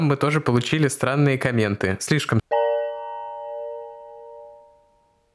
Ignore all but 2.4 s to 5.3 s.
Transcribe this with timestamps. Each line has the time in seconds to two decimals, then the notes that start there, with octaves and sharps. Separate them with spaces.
2.51 A#4 D5 G#5 A#5